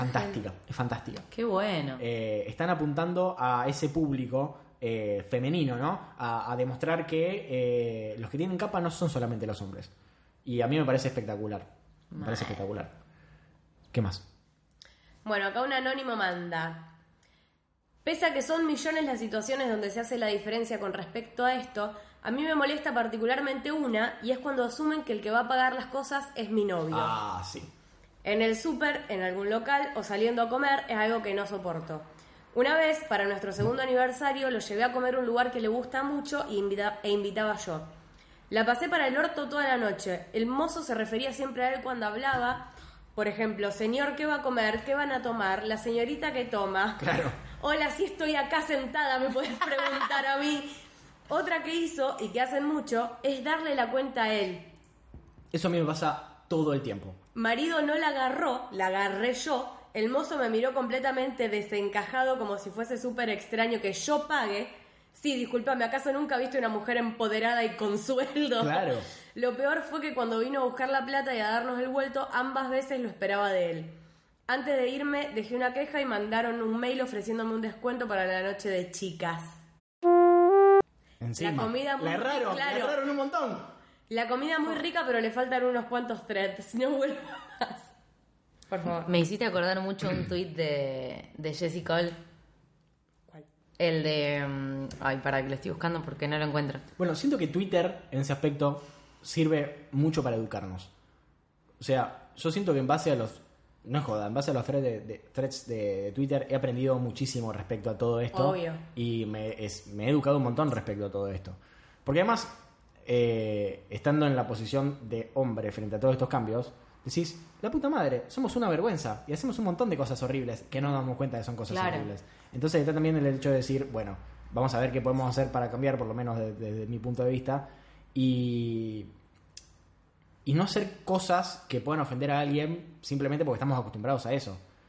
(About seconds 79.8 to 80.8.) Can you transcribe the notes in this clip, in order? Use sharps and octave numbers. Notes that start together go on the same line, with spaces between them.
F4
G4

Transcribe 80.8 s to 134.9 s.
Encima. La comida muy- La erraron, claro. la erraron un montón. La comida muy rica, pero le faltan unos cuantos threads. No vuelvo más. Por favor. Me hiciste acordar mucho un tuit de, de Jessie Cole. El de. mm, Ay, para que lo estoy buscando porque no lo encuentro. Bueno, siento que Twitter en ese aspecto sirve mucho para educarnos. O sea, yo siento que en base a los. No es joda, en base a los threads de, de- threads de Twitter he aprendido muchísimo respecto a todo esto. Obvio. Y me, es- me he educado un montón respecto a todo esto. Porque además, eh, estando en la posición de hombre frente a todos estos cambios, decís, la puta madre, somos una vergüenza y hacemos un montón de cosas horribles que no nos damos cuenta que son cosas Claro. horribles. Entonces está también el hecho de decir, bueno, vamos a ver qué podemos hacer para cambiar, por lo menos de- desde mi punto de vista, y, y no hacer cosas que puedan ofender a alguien simplemente porque estamos acostumbrados a eso.